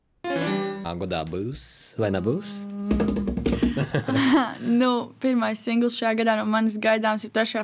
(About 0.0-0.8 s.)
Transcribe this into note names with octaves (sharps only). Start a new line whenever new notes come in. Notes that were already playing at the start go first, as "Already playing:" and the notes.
F4
C#4
E3
D4
G3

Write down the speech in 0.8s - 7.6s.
gadā būs vai nebūs? Nu, pirmais singls šajā gadā no manis gaidāms ir 3.